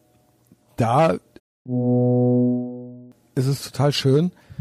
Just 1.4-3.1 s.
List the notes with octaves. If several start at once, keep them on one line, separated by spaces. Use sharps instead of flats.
B2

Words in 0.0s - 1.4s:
da